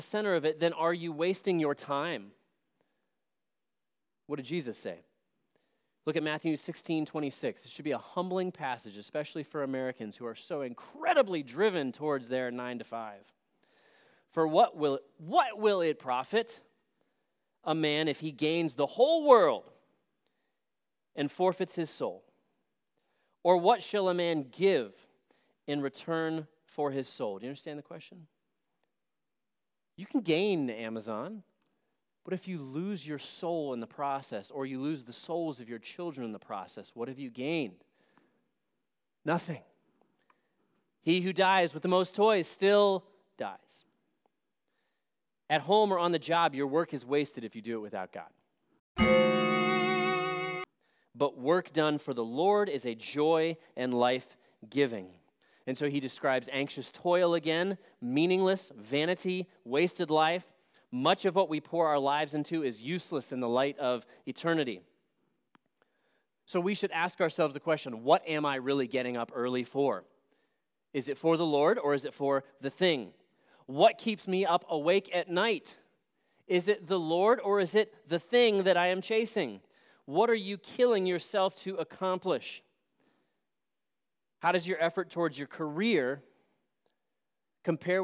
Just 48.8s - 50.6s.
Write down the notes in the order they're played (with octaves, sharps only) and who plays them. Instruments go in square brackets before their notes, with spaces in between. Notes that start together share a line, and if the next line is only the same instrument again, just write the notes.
[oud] D#3 F3 [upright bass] G#3 A3 [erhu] F#4 [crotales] D#6 C7 C#7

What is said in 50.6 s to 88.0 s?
But work done for the Lord is a joy and life giving. And so he describes anxious toil again, meaningless, vanity, wasted life much of what we pour our lives into is useless in the light of eternity. So we should ask ourselves the question what am I really getting up early for? Is it for the Lord or is it for the thing? What keeps me up awake at night? Is it the Lord or is it the thing that I am chasing? What are you killing yourself to accomplish? How does your effort towards your career compare